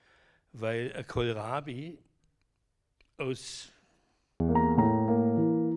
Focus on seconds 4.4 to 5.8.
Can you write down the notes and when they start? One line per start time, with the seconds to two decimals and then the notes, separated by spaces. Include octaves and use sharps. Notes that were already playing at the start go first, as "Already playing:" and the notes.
Already playing: E2
4.49 A#3
4.55 A#5
4.77 A2 A#5
5.08 A#3
5.37 E3